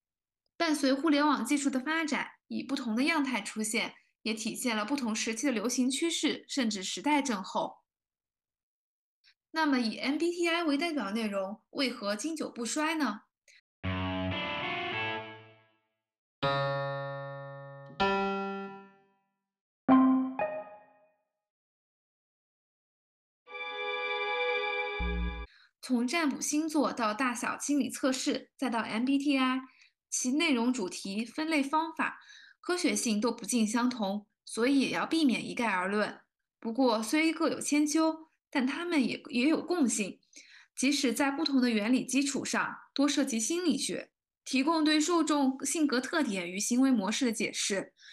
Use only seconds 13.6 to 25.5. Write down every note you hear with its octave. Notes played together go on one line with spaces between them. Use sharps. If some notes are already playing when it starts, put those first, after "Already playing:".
F#2
D4 E4
F4 F#4
E4 A4
C#3
G3
C4 E5 G5 C6
D#5 G#5
G#4 B4 D6
A#1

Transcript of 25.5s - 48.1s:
从占卜星座到大小心理测试，再到 MBTI，其内容、主题、分类方法、科学性都不尽相同，所以也要避免一概而论。不过虽各有千秋，但它们也也有共性，即使在不同的原理基础上，多涉及心理学，提供对受众性格特点与行为模式的解释，